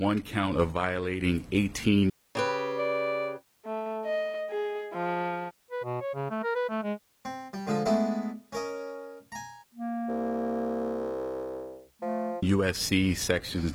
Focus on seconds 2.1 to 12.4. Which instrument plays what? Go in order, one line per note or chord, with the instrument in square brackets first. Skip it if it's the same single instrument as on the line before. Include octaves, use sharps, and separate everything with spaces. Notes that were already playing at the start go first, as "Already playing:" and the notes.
[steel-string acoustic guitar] C#3 G4 B4
[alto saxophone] D5
[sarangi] A3
D#5
G#4
F3
[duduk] B4
B2
C#5
C#3
A3
A#4
B4
A3
G#3
[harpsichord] C4
G3
D3 F3 G#3 A4
G#3 A3 B3 D4 E4 A4
C#4 A#4 D#5
G#5 A#5
[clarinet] A#3
[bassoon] C2
[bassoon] F3 [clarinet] A3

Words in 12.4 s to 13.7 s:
USC sections